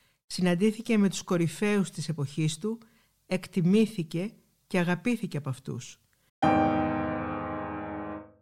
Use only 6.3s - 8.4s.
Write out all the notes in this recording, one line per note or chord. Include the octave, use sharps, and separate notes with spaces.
F1 E2 G#2 D#3 D#4 G5